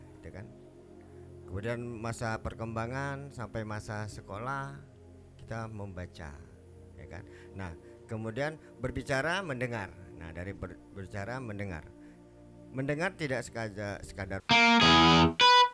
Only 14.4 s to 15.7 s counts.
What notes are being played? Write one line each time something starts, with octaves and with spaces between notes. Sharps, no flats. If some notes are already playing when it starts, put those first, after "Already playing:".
A#3
E2 G#4
B4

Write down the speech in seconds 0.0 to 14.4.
gitu kan kemudian masa perkembangan sampai masa sekolah kita membaca ya kan? Nah kemudian berbicara mendengar. Nah dari ber- berbicara mendengar. Mendengar tidak sekadar sekadar